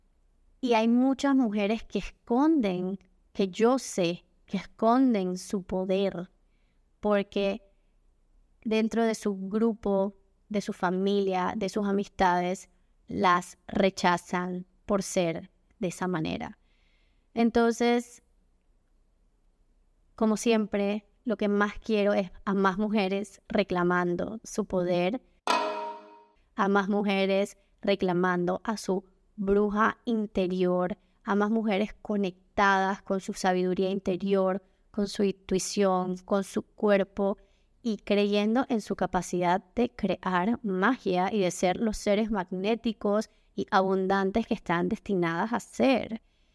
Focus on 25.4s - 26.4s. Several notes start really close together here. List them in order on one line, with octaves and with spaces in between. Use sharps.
G#3 E4 D#4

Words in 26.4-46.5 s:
a más mujeres reclamando a su bruja interior, a más mujeres conectadas con su sabiduría interior, con su intuición, con su cuerpo y creyendo en su capacidad de crear magia y de ser los seres magnéticos y abundantes que están destinadas a ser.